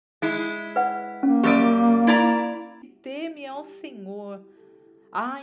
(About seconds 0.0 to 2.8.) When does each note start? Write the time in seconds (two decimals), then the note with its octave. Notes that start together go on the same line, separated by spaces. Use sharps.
0.22 G#3 E4
0.76 B4 F#5
1.23 A#3 C#4
1.43 F#2 G3 G4 A#4 D5
2.07 E4 D5 A#5